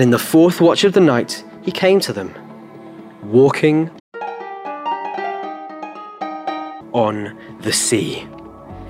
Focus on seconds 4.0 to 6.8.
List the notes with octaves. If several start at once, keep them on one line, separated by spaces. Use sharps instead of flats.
A#4
G#5
G5
G4
D4 G#5
A#5
G4
G#5
G4 G5
F5
D#4 G5
D#4
G#5
G#4
D#4 G5
D#4 G5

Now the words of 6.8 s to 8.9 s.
on the sea.